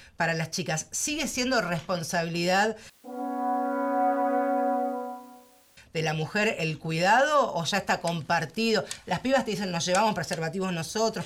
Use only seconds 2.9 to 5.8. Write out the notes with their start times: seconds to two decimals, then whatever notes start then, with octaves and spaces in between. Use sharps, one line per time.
3.05 B3 C#4